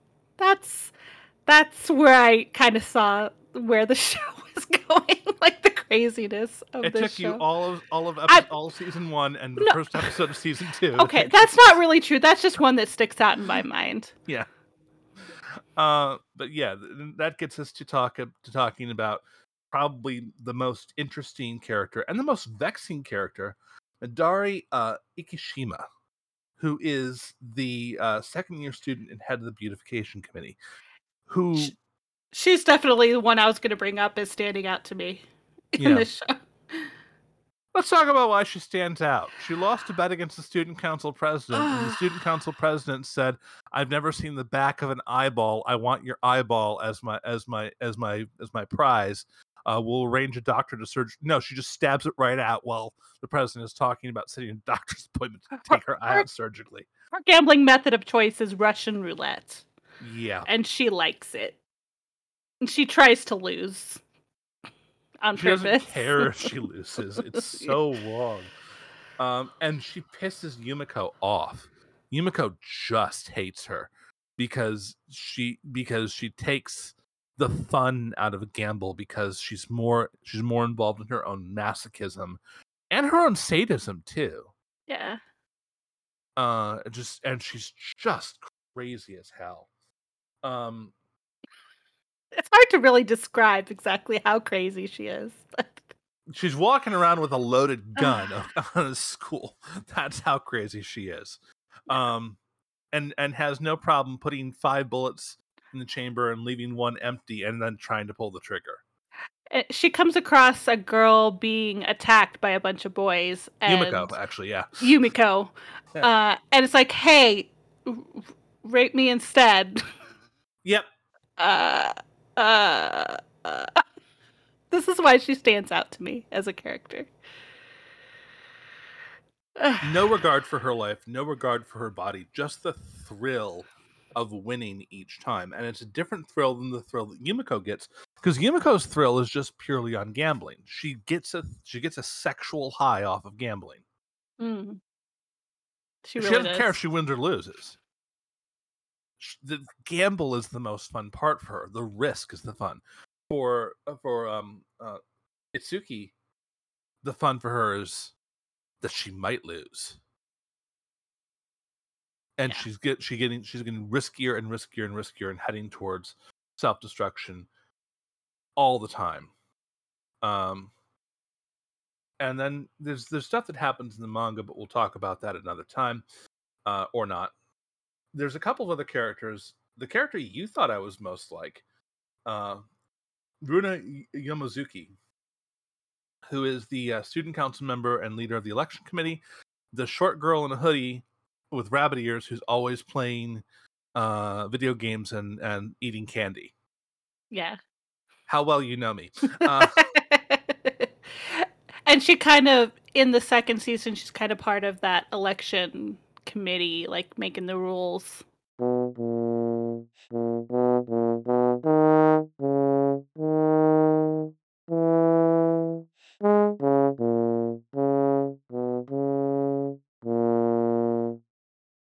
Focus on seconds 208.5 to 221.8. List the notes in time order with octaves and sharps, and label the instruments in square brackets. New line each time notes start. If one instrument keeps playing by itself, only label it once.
[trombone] B2
A#2
A#2
B2
A#2
B2
D#3
C#3
D#3
E3
G#3
C#3
A#2
C#3
B2
C#3
A#2